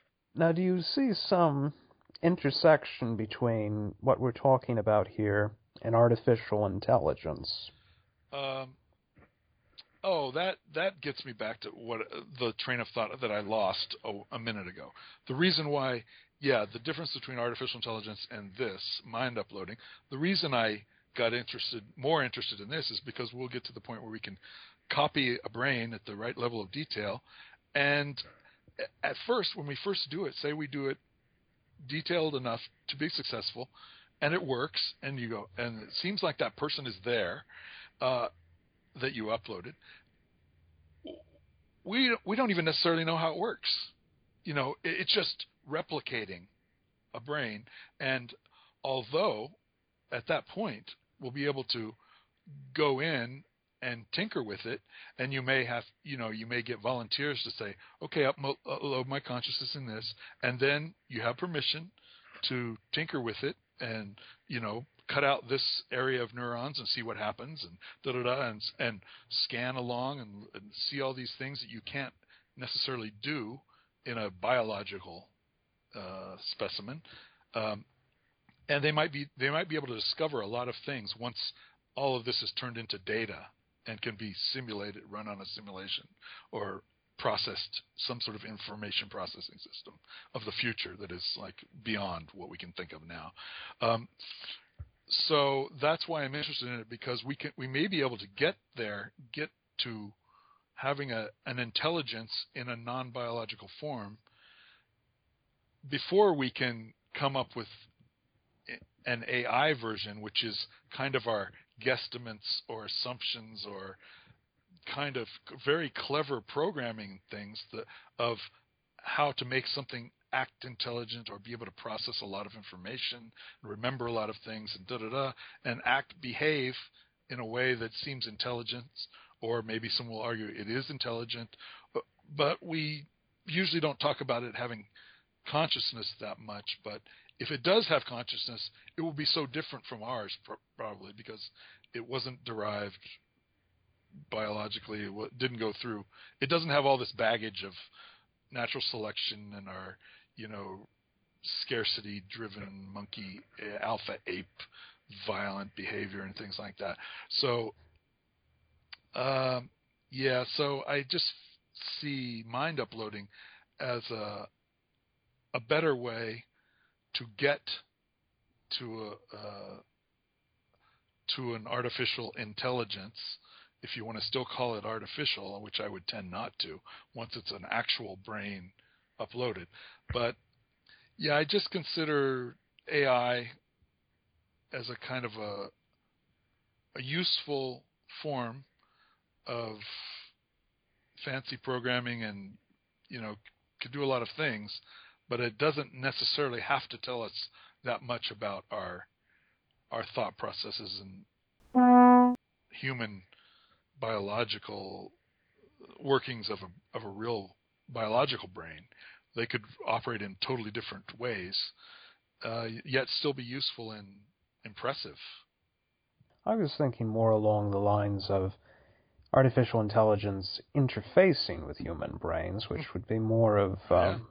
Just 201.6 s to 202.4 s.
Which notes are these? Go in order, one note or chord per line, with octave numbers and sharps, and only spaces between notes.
B3